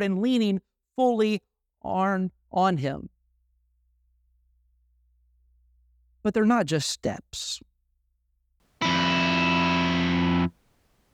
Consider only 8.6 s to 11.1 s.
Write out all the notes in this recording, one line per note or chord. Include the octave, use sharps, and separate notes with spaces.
F2 E4